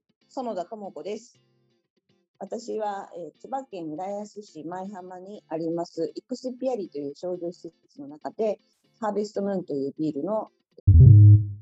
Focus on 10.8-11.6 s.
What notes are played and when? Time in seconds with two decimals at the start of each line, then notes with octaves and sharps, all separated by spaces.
10.87 G2
10.94 E2
11.00 C3
11.06 G#2